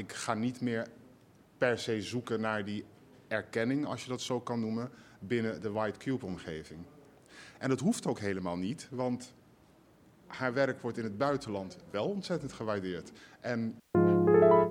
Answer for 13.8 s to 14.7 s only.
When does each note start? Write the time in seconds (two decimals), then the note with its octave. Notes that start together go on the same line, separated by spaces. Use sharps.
13.94 G#2 F3 G#3 F4
14.27 G#4
14.34 A4
14.42 E5
14.51 B5